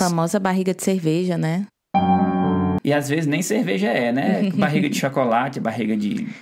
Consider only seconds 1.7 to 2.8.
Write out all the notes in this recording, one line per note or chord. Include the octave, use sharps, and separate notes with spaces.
F#2 G5
F#2
D3